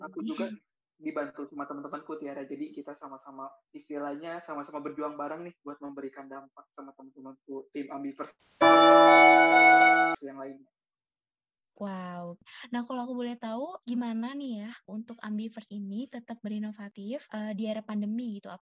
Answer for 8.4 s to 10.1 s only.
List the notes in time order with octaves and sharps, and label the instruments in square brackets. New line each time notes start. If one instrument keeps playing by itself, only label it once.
[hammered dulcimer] E3 [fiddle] D5
[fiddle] F#5
F#5